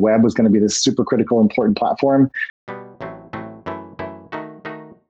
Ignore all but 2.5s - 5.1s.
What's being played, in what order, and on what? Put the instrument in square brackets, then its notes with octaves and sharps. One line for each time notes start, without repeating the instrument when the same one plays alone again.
[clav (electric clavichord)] B2 G3 B3
A1 A2 F#3 A3 C4
A1 A2 F#3 A3 C4
F#2 E3 A3 E4
F#2 E3 A3 E4
D#3 A3 D#4 F#4
D#3 A3 D#4 F#4